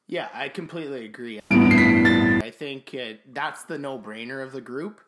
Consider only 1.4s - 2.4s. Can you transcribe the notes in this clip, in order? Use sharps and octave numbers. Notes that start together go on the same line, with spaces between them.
A1 G2 E3 B3 D7
C7
B6
A6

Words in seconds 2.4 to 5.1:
I think uh, that's the no-brainer of the group.